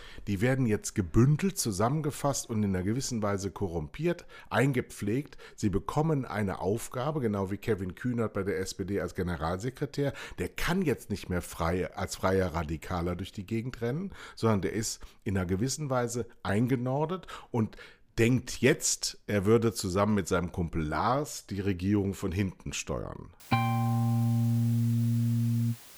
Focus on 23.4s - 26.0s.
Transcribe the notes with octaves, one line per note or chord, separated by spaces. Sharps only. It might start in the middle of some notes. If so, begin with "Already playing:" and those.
A#2 G5 C6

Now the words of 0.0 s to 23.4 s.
die werden jetzt gebündelt, zusammengefasst und in einer gewissen Weise korrumpiert, eingepflegt. Sie bekommen eine Aufgabe, genau wie Kevin Kühnert bei der SPD als Generalsekretär. Der kann jetzt nicht mehr frei, als freier Radikaler durch die Gegend rennen, sondern der ist in einer gewissen Weise eingenordet und denkt jetzt, er würde zusammen mit seinem Kumpel Lars die Regierung von hinten steuern.